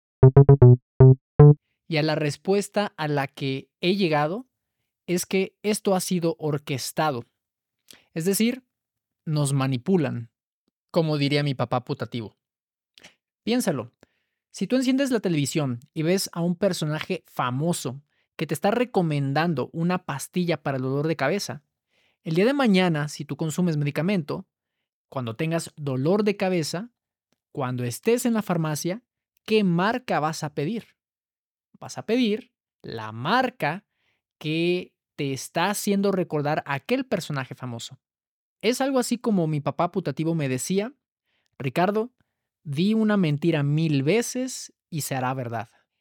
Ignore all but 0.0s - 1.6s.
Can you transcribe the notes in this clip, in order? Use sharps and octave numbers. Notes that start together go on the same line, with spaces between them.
C3
C#3
C#3
B2
C3
D3